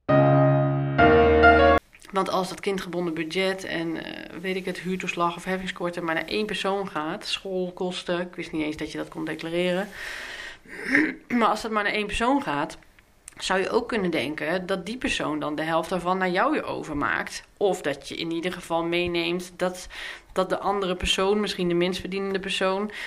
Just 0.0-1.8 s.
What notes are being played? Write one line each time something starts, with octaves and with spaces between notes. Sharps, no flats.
C#2 C#3 D#5
D#2 D#3 F5
F5
C#5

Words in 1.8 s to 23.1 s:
Want als dat kindgebonden budget en uh, weet ik het, huurtoeslag of heffingskorten maar naar één persoon gaat, schoolkosten, ik wist niet eens dat je dat kon declareren. Maar als dat maar naar één persoon gaat, zou je ook kunnen denken dat die persoon dan de helft daarvan naar jou weer overmaakt. Of dat je in ieder geval meeneemt dat, dat de andere persoon, misschien de minst verdienende persoon,